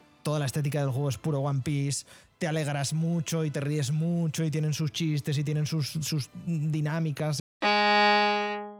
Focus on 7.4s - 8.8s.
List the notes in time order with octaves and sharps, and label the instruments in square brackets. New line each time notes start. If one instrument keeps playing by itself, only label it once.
[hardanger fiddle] G#3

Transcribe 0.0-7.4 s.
toda la estética del juego es puro One Piece, te alegras mucho y te ríes mucho y tienen sus chistes y tienen sus, dinámicas,